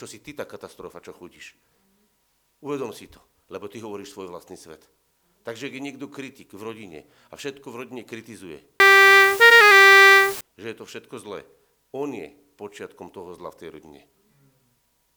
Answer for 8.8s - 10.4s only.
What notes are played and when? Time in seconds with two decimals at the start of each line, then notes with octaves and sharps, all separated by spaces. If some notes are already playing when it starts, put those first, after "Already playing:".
Already playing: G4
9.41 A#4
9.51 A#4
9.61 G#4
9.71 G4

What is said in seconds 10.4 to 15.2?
že je to všetko zlé, on je počiatkom toho zla v tej rodine.